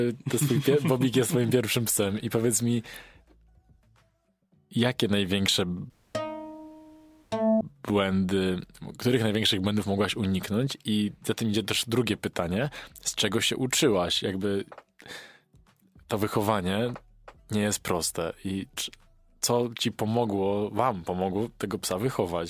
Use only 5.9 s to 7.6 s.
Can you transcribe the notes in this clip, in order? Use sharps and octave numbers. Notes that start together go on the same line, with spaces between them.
D#4
A3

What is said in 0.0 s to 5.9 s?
E, To jest twój pie- Bobik jest twoim pierwszym psem i powiedz mi, jakie największe